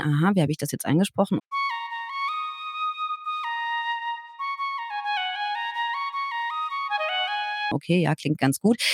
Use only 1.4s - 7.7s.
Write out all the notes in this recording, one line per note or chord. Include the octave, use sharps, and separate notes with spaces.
C#6
A#5
A#5
C#6
D#6
D#6
A#5
C#6
C#6
A#5
G#5
G#5
F#5
G#5
A#5
A#5
C#6
C#6
A#5
D#6
C#6
G#5
D#5
F#5
G#5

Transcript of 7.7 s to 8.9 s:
Okay, ja, klingt ganz gut.